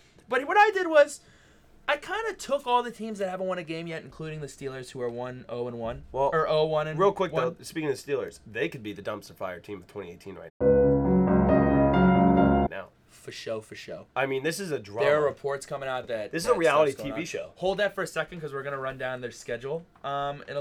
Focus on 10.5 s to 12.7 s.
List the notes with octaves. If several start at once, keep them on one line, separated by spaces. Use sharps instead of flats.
C#2 B4
C#3
F#3
C#2
C#2 D#5
C#3
F#3 F5
C#2
C#2 F5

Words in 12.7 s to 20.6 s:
now. For show for show. I mean, this is a drama. There are reports coming out that This is that a reality TV on. show. Hold that for a second because we're gonna run down their schedule um in a